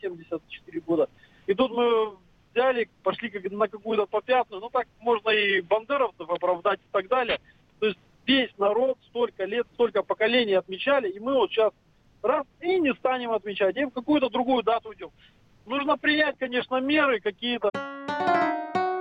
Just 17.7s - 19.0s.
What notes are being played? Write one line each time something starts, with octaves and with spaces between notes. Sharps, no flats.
C#4
D4
F#4
F4
E4
D#4
F#4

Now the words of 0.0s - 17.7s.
74 года. И тут мы взяли, пошли как на какую-то попятную. Ну, так можно и бандеровцев оправдать и так далее. То есть весь народ столько лет, столько поколений отмечали, и мы вот сейчас раз и не станем отмечать, и в какую-то другую дату уйдем. Нужно принять, конечно, меры какие-то